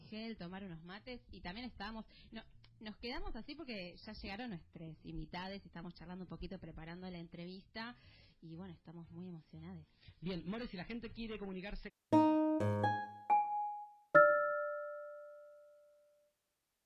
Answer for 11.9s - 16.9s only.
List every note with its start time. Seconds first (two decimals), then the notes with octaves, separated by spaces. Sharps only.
12.13 D#4
12.60 G#2
12.83 G#5
13.30 G#5
14.15 D5 E6 F6 A6